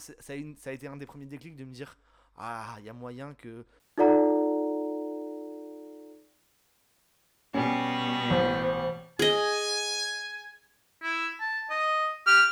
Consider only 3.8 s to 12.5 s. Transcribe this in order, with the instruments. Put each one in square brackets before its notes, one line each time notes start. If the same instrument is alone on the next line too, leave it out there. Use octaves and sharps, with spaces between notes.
[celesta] D#4 F4 A4 D5 F#5 A#5
[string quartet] B2 G3 [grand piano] C#4
[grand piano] A1 [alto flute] C5
[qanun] G#4 D#5 [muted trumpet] G#5
[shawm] E4
A5
D#5
[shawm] G4 [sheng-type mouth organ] F6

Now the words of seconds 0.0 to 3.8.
Ça a, une- ça a été un des premiers déclics de me dire ah, il y a moyen que.